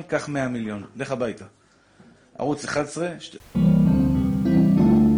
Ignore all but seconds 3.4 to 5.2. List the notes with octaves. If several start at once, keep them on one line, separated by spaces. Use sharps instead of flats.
C2 C3 E3 G3 A#3
D2 D3 F3 C4
E2 C3 G3
E3 G3 C4 E4
D2 D3 A3 D4 F4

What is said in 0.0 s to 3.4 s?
קח 100 מיליון. לך הביתה. ערוץ 11, ש...